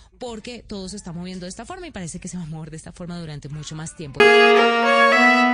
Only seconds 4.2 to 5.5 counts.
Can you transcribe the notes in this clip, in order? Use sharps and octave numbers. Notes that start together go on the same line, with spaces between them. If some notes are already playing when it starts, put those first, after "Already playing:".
Already playing: A#3 G#4
A#4
C#5
B3 E5